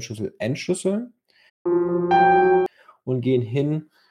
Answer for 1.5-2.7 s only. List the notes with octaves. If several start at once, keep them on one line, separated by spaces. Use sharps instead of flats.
F3
F3
F#3 G5
F#3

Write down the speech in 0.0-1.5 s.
Schlüssel entschlüsseln